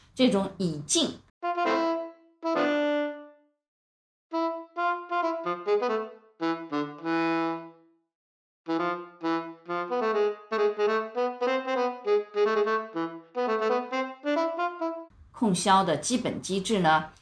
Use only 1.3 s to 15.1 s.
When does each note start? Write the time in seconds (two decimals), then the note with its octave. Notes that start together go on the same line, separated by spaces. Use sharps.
1.44 F4
1.57 F4
1.65 A3 C4 E4
2.45 E4
2.55 F3 B3 D4
4.33 E4
4.78 F4
5.11 F4
5.23 E4
5.45 F3
5.67 G#3
5.82 B3
5.89 A3
6.42 E3
6.72 D3
7.01 E3
8.68 E3
8.79 F3
9.23 E3
9.68 F3
9.91 B3
10.01 A3
10.13 G#3
10.52 A3
10.57 G#3
10.78 G#3
10.87 A3
11.17 B3
11.42 B3
11.47 C4
11.67 C4
11.76 B3
12.06 G#3
12.36 G#3
12.45 A3
12.55 G#3
12.66 A3
12.95 E3
13.37 B3
13.47 A3
13.61 A3
13.70 B3
13.92 C4
14.25 D4
14.36 E4
14.59 F4
14.81 E4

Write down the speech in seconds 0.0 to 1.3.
这种以进